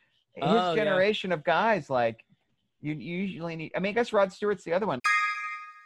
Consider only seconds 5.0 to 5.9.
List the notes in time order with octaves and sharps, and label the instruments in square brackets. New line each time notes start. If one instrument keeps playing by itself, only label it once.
[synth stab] D#6 G#6 A#6 C7 D7 D#7